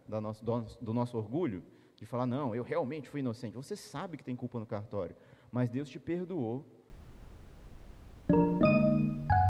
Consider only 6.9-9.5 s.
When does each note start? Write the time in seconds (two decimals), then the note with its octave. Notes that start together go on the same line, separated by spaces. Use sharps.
8.29 F3 D4 A#4
8.61 D3 G#3 A#3 D#4 D#5 D#7
9.30 F#2 F#5 G#5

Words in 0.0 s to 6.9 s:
da nosso, do, do nosso orgulho, de falar, não, eu realmente fui inocente. Você sabe que tem culpa no cartório, mas Deus te perdoou.